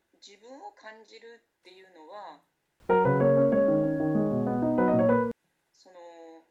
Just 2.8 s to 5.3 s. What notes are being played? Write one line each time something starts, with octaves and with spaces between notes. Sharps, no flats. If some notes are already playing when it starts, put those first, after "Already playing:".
F#3 A#4
C#3 B4
A#3 C#5
C#4
G#3 C#5
D#3
C#4
D#3
G#3
B2
B3
D#4
F#3 B4
D#5
A#2
C#5
A#3 B4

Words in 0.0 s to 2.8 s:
自分を感じるっていうのは